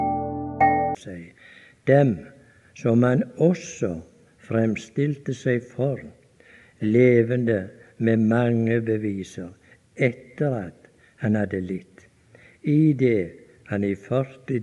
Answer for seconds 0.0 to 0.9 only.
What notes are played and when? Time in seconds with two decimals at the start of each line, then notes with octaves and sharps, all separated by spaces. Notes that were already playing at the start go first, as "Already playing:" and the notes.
Already playing: E2 B2 A3 D4 G5
0.60 E2 B2 A3 D4 E5 G5